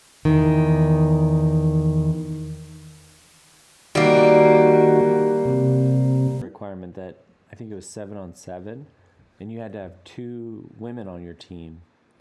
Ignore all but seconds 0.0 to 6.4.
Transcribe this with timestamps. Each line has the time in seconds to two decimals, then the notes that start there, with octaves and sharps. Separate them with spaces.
0.25 E2 D#3
3.95 D#3 G3 A#3 F#4
5.45 C3